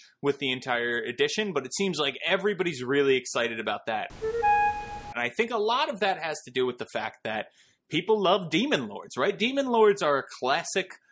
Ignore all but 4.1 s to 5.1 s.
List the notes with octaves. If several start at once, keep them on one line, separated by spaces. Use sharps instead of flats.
A4
A#4
G#5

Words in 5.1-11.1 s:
And I think a lot of that has to do with the fact that people love Demon Lords, right? Demon Lords are a classic